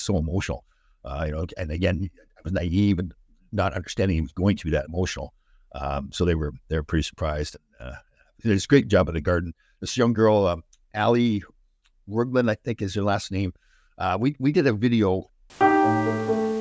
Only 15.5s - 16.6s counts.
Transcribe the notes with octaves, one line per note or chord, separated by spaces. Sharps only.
D#4 G4
A2
A3
A3